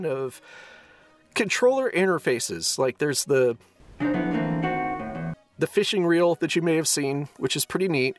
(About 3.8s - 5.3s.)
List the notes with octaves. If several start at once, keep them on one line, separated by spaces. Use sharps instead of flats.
C#3 D4 D#4 C5
D3 F3 F#3 B3 E4
D3 E3 A3 A#3 C4
D#3 C4 F#4
A2
E2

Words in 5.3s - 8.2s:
the fishing reel that you may have seen, which is pretty neat.